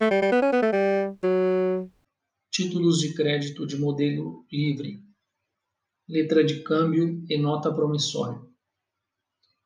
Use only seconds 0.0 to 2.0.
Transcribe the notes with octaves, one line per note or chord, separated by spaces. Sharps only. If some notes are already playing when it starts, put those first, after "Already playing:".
A3
G3
G3
B3
C#4
B3
A3
G3
F#3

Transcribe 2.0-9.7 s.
títulos de crédito de modelo livre, letra de câmbio e nota promissória.